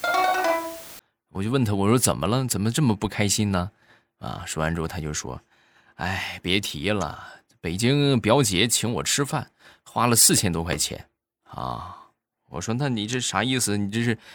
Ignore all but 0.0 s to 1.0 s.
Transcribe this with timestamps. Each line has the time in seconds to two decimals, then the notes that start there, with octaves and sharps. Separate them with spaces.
0.04 F5
0.14 F#4
0.24 F#5
0.34 F#4
0.44 E4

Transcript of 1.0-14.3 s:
我就问他，我说怎么了？怎么这么不开心呢？啊，说完之后他就说：“哎，别提了，北京表姐请我吃饭，花了四千多块钱啊。我说，那你这啥意思？你这是